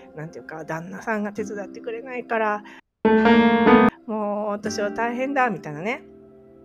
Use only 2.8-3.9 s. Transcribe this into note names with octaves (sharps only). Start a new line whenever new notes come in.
A3
A#3
A3 B3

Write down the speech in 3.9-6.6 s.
もう私は大変だ、みたいなね、